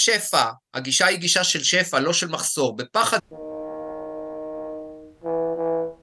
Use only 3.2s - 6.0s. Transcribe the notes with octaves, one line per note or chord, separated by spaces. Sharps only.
D#3
E3
E3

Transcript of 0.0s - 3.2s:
שפע, הגישה היא גישה של שפע, לא של מחסור. בפחד